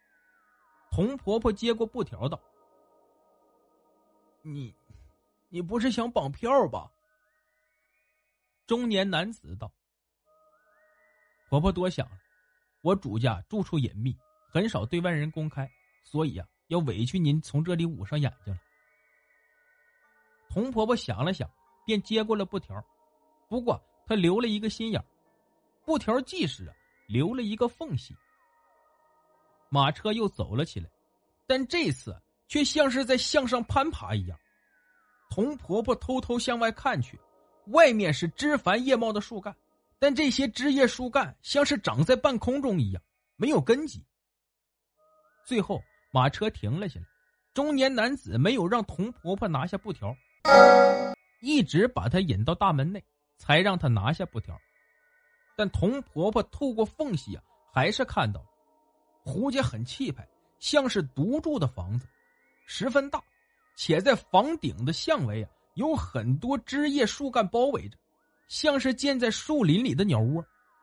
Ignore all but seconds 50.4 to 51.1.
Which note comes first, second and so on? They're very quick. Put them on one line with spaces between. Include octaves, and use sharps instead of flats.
D#4 C#4 G3 B3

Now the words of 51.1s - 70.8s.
一直把她引到大门内，才让她拿下布条。但童婆婆透过缝隙啊，还是看到胡家很气派，像是独住的房子，十分大，且在房顶的巷围啊，有很多枝叶树干包围着，像是建在树林里的鸟窝。